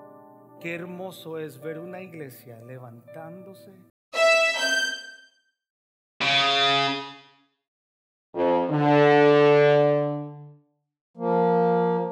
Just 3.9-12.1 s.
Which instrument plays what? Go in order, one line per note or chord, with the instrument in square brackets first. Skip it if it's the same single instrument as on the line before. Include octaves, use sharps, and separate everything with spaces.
[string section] E5
G6
[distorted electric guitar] C#3
[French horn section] F2
D3
[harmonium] F3 A#3